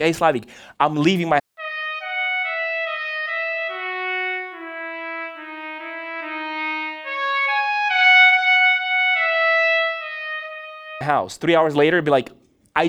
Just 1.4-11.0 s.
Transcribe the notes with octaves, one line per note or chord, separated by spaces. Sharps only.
D#5
F#5
E5
D#5
E5
F#4
E4
D#4
E4
D#4
C#5
G#5
F#5
F#5
F#5
E5
D#5
D#5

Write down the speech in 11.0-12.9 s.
house. Three hours later, be like, I